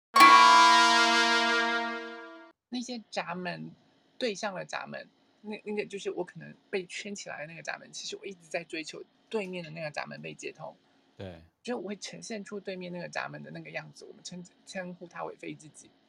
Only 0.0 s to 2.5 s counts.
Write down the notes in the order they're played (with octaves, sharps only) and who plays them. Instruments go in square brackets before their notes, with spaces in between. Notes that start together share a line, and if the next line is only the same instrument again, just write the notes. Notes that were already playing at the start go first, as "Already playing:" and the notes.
[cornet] A#3 [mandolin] E4 C#6